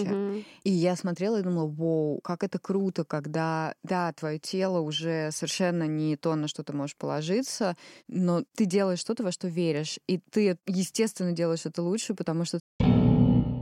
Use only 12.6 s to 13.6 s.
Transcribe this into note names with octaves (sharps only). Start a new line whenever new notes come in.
D#1 B1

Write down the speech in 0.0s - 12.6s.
Угу. И я смотрела и думала, вау, как это круто, когда, да, твое тело уже совершенно не то, на что ты можешь положиться, но ты делаешь что-то, во что веришь, и ты, естественно, делаешь это лучше, потому что